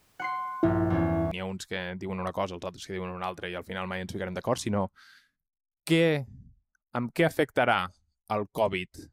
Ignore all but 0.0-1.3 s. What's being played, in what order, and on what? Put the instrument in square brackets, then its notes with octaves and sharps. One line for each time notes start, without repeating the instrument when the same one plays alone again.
[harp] F#5 C6 C7
[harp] A#1 G2 [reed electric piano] E4
[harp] E2 C#4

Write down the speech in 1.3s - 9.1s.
n'hi ha uns que diuen una cosa, els altres que diuen una altra i al final mai ens ficarem d'acord, sinó què, amb què afectarà el Covid